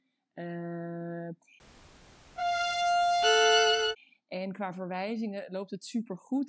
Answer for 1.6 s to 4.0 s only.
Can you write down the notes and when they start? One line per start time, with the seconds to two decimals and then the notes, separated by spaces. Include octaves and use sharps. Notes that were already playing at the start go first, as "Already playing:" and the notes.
2.39 F5
3.23 A4 F#6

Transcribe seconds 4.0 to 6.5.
en qua verwijzingen loopt het super goed.